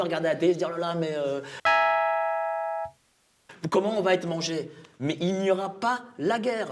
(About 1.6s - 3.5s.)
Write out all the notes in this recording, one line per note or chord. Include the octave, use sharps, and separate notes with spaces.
E5 G#5 A#5